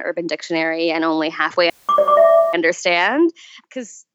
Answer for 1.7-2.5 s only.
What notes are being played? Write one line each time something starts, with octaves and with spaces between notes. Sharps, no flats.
D6
D5
D6
E5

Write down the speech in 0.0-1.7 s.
Urban Dictionary and only halfway